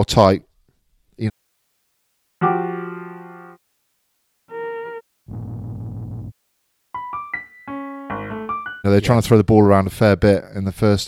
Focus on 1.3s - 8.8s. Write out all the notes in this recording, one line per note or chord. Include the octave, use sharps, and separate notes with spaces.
F3 F#4 G4 D6
A#4
A1 G2 A#2
B5
D6
B6
C#4
G#1
A3
D6
F#6